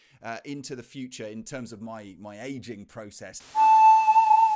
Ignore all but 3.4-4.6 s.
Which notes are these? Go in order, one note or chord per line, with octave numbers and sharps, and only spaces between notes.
A5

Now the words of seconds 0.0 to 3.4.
uh, into the future in terms of my my aging process.